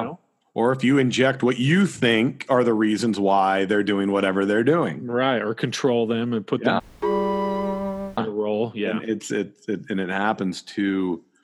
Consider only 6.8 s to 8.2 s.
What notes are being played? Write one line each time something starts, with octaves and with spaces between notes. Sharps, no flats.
G3 F4 G#4 B5